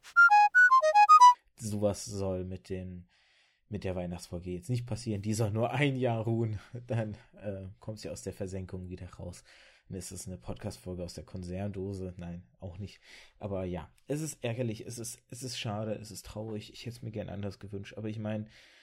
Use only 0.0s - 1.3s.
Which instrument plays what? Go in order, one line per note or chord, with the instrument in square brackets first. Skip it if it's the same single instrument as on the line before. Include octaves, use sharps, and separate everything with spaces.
[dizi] F6
G#5
F#6
C6
D#5
G#5
D#6
B5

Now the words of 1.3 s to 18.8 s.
sowas soll mit den mit der Weihnachtsfolge jetzt nicht passieren. Die soll nur ein Jahr ruhen, dann äh, kommt sie aus der Versenkung wieder raus. Dann ist es eine Podcast-Folge aus der Konservendose. Nein, auch nicht. Aber ja, es ist ärgerlich, es ist, es ist schade, es ist traurig. Ich hätte es mir gern anders gewünscht. Aber ich meine,